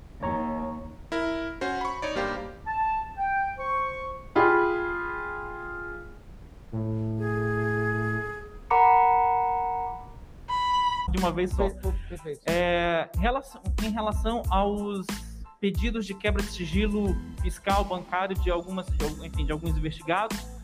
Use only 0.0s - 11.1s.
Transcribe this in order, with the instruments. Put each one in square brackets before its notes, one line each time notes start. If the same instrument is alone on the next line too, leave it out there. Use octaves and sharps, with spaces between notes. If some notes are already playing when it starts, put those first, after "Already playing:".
[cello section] D#2 [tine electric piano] C#5 A#5 C#6
[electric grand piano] E4 A#4
C#4 F#4 C5
B5 C#6
D#4 C#5 D5
G2 G3 A#3 G4 C5 F5
[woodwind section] A5
G5
C5 C#6
[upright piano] F4 G4 G#4 B5
[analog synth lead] A2
[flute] G#4
[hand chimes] A#4 F#5 A#5 B5 D6 C#7
[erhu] B5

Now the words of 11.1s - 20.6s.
de uma vez só. Perfeito. É, em, relação, em relação aos pedidos de quebra de sigilo fiscal, bancário de algumas, de, enfim, de alguns investigados,